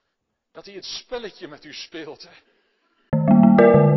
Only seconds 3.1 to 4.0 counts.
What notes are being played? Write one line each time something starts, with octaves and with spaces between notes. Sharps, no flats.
D#3
G3 A#3
A#3
F4 A#4 D5
D3